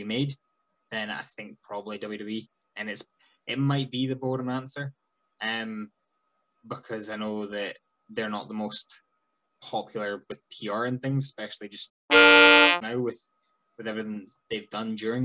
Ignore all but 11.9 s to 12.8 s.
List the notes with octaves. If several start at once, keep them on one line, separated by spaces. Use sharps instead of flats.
F3 D4 A#4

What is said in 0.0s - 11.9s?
made, then I think probably WWE. And it's it might be the boring answer, um, because I know that they're not the most popular with PR and things, especially just